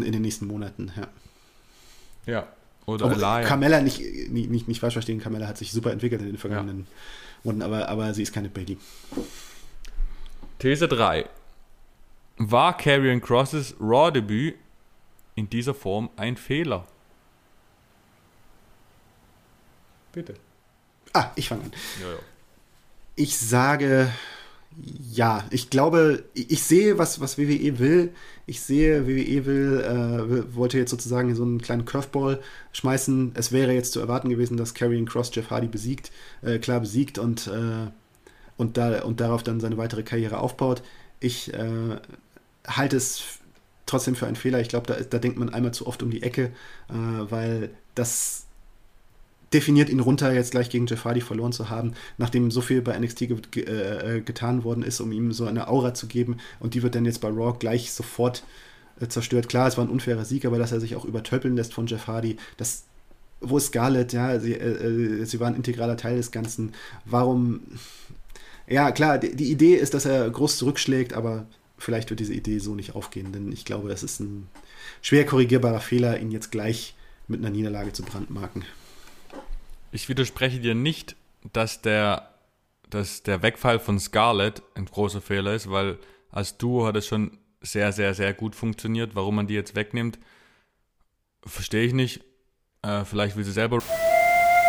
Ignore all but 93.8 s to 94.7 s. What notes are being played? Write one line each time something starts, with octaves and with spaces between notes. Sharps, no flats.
E5
F5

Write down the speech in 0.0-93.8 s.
in den nächsten Monaten, ja. Ja, oder Auch Alaya. Carmella, nicht, nicht, nicht, nicht falsch verstehen, Carmella hat sich super entwickelt in den vergangenen ja. Monaten, aber, aber sie ist keine Bailey. These 3. War Karrion Crosses Raw-Debüt in dieser Form ein Fehler? Bitte. Ah, ich fange an. Ja, ja. Ich sage ja, ich glaube, ich sehe, was, was WWE will. Ich sehe, WWE will, äh, wollte jetzt sozusagen so einen kleinen Curveball schmeißen. Es wäre jetzt zu erwarten gewesen, dass Karrion Cross Jeff Hardy besiegt, äh, klar besiegt und, äh, und, da, und darauf dann seine weitere Karriere aufbaut. Ich äh, halte es trotzdem für einen Fehler. Ich glaube, da, da denkt man einmal zu oft um die Ecke, äh, weil das definiert ihn runter, jetzt gleich gegen Jeff Hardy verloren zu haben, nachdem so viel bei NXT ge äh, getan worden ist, um ihm so eine Aura zu geben. Und die wird dann jetzt bei Raw gleich sofort äh, zerstört. Klar, es war ein unfairer Sieg, aber dass er sich auch übertöpeln lässt von Jeff Hardy, das wo ist Scarlett, ja, sie, äh, äh sie war ein integraler Teil des Ganzen. Warum? Ja, klar, die, die Idee ist, dass er groß zurückschlägt, aber vielleicht wird diese Idee so nicht aufgehen, denn ich glaube, es ist ein schwer korrigierbarer Fehler, ihn jetzt gleich mit einer Niederlage zu brandmarken ich widerspreche dir nicht, dass der, dass der Wegfall von Scarlett ein großer Fehler ist, weil als Duo hat es schon sehr, sehr, sehr gut funktioniert. Warum man die jetzt wegnimmt, verstehe ich nicht. Äh, vielleicht will sie selber